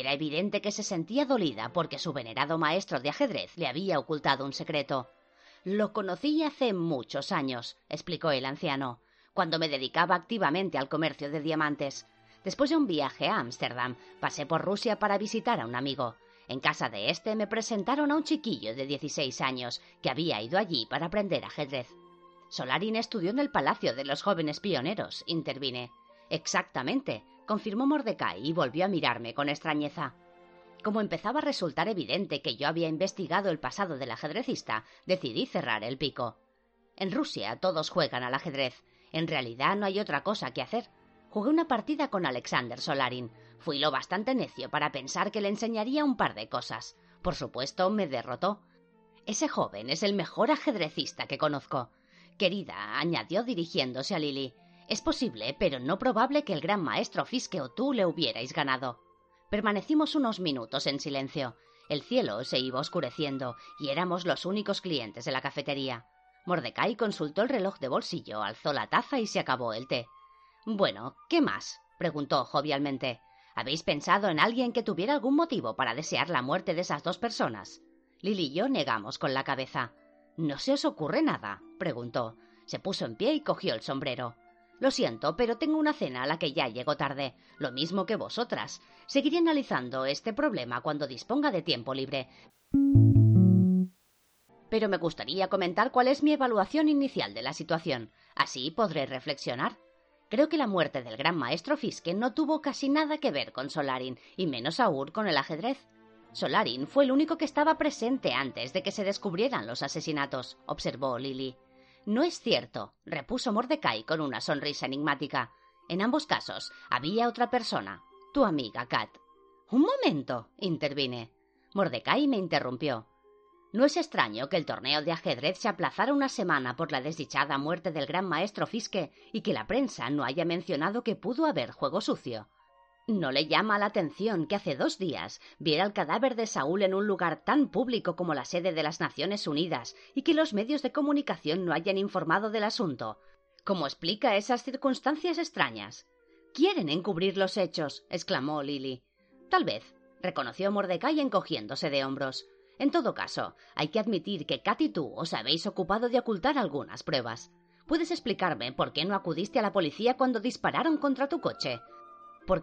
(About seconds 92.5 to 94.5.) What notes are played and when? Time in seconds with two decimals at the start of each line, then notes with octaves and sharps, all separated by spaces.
92.74 C#4
92.95 A2
93.15 A2
93.35 F#3